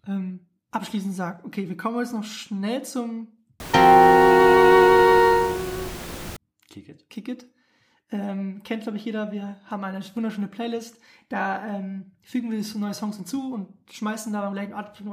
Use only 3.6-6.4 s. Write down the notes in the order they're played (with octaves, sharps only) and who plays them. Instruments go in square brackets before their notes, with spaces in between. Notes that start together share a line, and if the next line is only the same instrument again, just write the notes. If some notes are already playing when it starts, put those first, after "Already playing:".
[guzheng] F3 C4 [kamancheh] F#4 [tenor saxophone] A#4